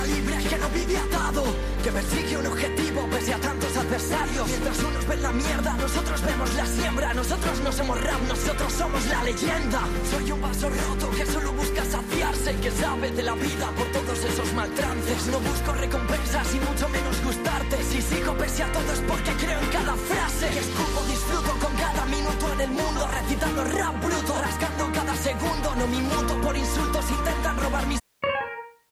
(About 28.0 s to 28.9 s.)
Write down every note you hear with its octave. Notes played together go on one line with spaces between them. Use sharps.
C#5
C5
G#5
A#4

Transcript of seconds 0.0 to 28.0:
libre que no vive atado, que persigue un objetivo pese a tantos adversarios. Mientras unos ven la mierda, nosotros vemos la siembra. Nosotros no somos rap, nosotros somos la leyenda. Soy un vaso roto que solo busca saciarse, que sabe de la vida por todos esos maltrances. No busco recompensas y mucho menos gustarte. Si sigo pese a todo es porque creo en cada frase. Que escupo, disfruto con cada minuto en el mundo, recitando rap bruto rascando segundo. No me muto por insultos, intentan robar mis